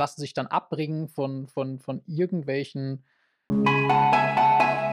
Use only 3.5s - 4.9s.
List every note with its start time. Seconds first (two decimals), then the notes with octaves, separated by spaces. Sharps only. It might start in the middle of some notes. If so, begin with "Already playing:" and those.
Already playing: C#2 C#3 G#3
3.66 G#5 B5
3.89 F#5 A5
4.13 E5 G#5
4.37 F#5 A5
4.60 E5 G#5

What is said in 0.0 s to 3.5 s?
lassen sich dann abbringen von, von, von irgendwelchen